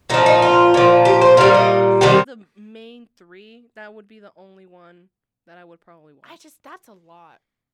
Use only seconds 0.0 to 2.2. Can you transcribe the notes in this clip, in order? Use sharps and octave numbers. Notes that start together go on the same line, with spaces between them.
A#2 F3 D#4
D#4
F4
A#2 F3
G4
C5
A#2 G3 F5
D#5
C3 D#3 G3 G4